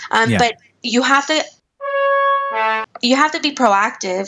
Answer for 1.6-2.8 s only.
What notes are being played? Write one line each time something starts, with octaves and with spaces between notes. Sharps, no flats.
C#5
A3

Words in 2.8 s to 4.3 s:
you have to be proactive.